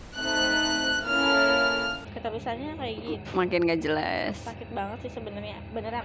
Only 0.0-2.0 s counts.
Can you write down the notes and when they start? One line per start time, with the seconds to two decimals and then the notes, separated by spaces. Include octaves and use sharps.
0.18 A3 C4 D#4 F#6
1.06 A#3 C#4 E4 A4 F6